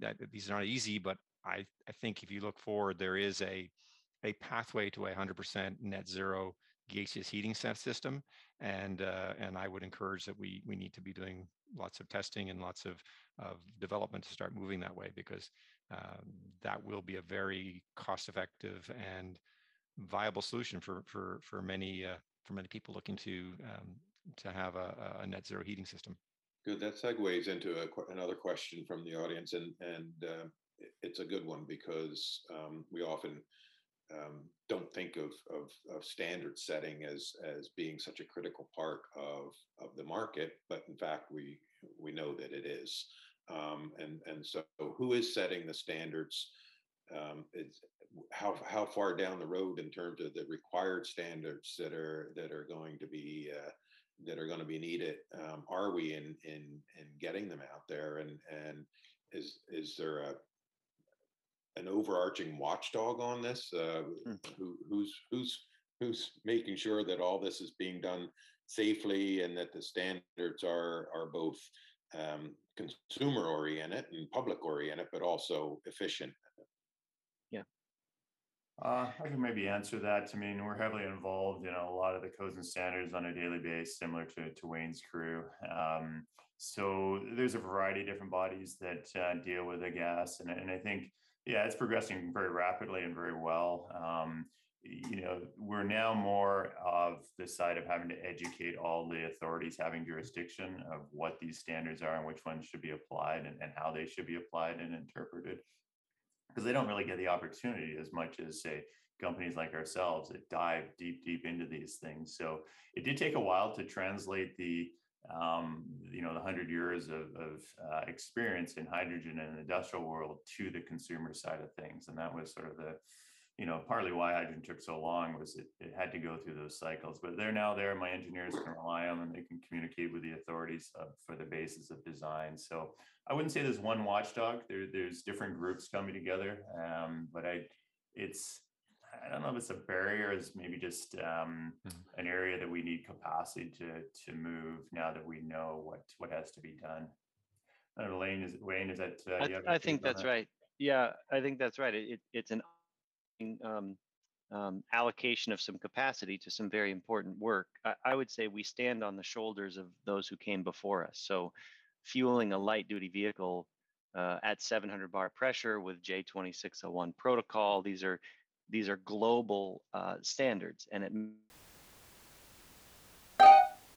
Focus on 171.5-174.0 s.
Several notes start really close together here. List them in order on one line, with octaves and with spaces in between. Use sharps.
G5 D#5 F#5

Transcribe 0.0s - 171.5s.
these are not easy, but I, I think if you look forward, there is a, a pathway to a 100% net zero gaseous heating system. And, uh, and I would encourage that we, we need to be doing lots of testing and lots of, of development to start moving that way because um, that will be a very cost effective and viable solution for, for, for, many, uh, for many people looking to, um, to have a, a net zero heating system. Good. That segues into a, another question from the audience, and and uh, it's a good one because um, we often um, don't think of, of, of, standard setting as as being such a critical part of of the market, but in fact we we know that it is. Um, and and so who is setting the standards? Um, it's how how far down the road in terms of the required standards that are that are going to be uh, that are going to be needed? Um, are we in in in getting them out there? And and is is there a an overarching watchdog on this? Uh, mm. who, who's who's who's making sure that all this is being done safely and that the standards are are both um, consumer oriented and public oriented, but also efficient. Yeah. Uh, I can maybe answer that. I mean, we're heavily involved in a lot of the codes and standards on a daily basis, similar to, to Wayne's crew. Um, so there's a variety of different bodies that uh, deal with the gas. And, and I think yeah, it's progressing very rapidly and very well. Um, you know, we're now more of the side of having to educate all the authorities having jurisdiction of what these standards are and which ones should be applied and, and how they should be applied and interpreted. Because they don't really get the opportunity as much as, say, companies like ourselves that dive deep, deep into these things. So it did take a while to translate the um, you know, the hundred years of, of uh, experience in hydrogen and industrial world to the consumer side of things. And that was sort of the, you know, partly why hydrogen took so long was it, it had to go through those cycles, but they're now there. My engineers can rely on them. They can communicate with the authorities uh, for the basis of design. So I wouldn't say there's one watchdog. There, there's different groups coming together, um, but I, it's I don't know if it's a barrier, it's maybe just um, mm-hmm. an area that we need capacity to to move now that we know what what has to be done. know, Wayne, is Wayne, is that? Uh, I, I think that's that? right. Yeah, I think that's right. It, it it's an um, um, allocation of some capacity to some very important work. I, I, would say we stand on the shoulders of those who came before us. So, fueling a light duty vehicle uh, at 700 bar pressure with J2601 protocol. These are these are global uh, standards, and it's